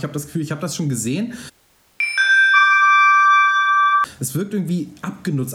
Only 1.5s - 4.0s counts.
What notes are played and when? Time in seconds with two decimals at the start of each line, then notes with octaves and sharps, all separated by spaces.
2.00 D7
2.18 G6
2.53 D6